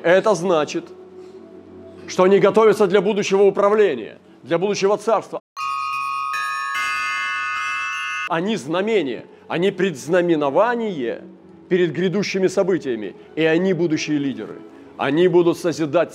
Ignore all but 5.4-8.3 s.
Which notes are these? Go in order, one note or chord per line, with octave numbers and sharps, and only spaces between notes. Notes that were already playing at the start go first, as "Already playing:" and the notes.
C#6 D#6 D#7
D#7
G#6 A6 D#7
D#6 F#6 C7 E7 F#7
E6 F#6 E7
F7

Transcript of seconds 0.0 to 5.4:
Это значит– что они готовятся для будущего управления, для будущего царства.